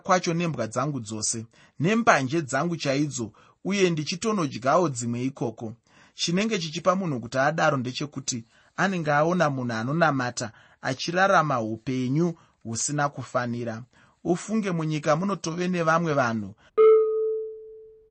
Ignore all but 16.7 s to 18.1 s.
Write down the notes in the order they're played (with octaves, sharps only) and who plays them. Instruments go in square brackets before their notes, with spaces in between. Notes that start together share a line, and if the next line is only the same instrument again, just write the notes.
[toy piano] A4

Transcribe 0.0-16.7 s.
kwacho nembwa dzangu dzose nembanje dzangu chaidzo uye ndichitonodyawo dzimwe ikoko. Chinenge chichipa munhu kuti adaro ndechekuti anenge aona munhu anonamata achirarama upenyu husina kufanira. Ufunge munyika munotove nevamwe vanhu